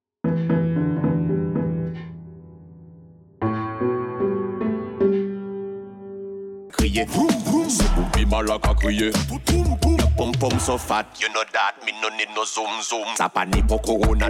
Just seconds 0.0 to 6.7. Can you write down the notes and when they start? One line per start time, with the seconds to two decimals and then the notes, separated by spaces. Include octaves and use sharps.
0.24 E3
0.50 E3
0.76 D3
0.97 D3
1.04 E3
1.29 G3
1.55 E3
3.42 A2
3.80 B2
4.20 G3
4.61 A3
5.00 G3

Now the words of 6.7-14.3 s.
crier. Vroom vroom. C'est boubi malak à crier. Your pum pum so fat, You know that, me no need no zoom zoom. ça pas ni pour corona,